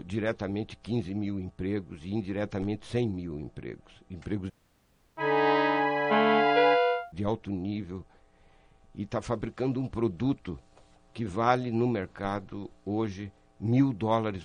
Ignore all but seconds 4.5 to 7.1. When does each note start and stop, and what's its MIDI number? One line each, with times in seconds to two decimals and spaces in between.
5.19 6.73 50
5.19 5.85 63
5.19 6.73 80
5.19 6.73 83
6.11 6.39 57
6.11 7.09 77
6.56 6.96 71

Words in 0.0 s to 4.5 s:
diretamente 15 mil empregos e indiretamente 100 mil empregos. Empregos